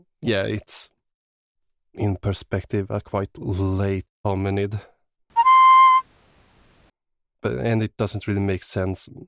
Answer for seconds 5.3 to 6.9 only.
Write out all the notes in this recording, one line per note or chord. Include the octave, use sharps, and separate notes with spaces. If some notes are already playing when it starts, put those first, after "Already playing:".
A#5
C6